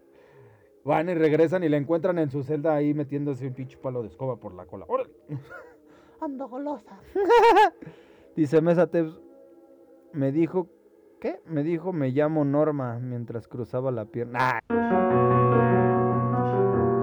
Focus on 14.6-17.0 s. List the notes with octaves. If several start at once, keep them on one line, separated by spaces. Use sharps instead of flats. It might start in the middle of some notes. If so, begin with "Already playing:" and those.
A#3
F#3
B2
B2
A#3
F#3
B2
B2
B3
G3
A#2